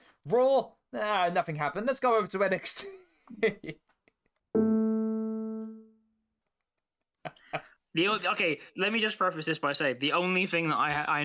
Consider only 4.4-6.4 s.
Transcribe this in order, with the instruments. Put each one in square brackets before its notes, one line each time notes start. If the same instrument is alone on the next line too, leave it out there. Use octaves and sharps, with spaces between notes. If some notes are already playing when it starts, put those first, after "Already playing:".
[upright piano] A3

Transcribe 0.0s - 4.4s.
Raw, ah, nothing happened. Let's go over to NXT.